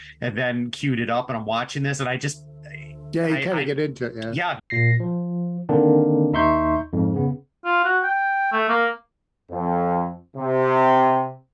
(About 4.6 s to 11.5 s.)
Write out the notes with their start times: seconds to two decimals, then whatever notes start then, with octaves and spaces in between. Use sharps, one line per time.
4.70 A#2 A#6 C7
5.00 F3
5.69 D3 D#3 A#3 C4 D4
6.33 D#2 D#4 E5 C6 C#6 G6
6.93 F2 G#2
7.14 C#3 B3
7.65 F4
7.84 F#4
8.03 G5
8.52 A3
8.69 A#3
9.50 F2
10.36 C3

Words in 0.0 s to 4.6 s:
and then queued it up, and I'm watching this, and I just Yeah, you kind of get into it. Yeah. yeah,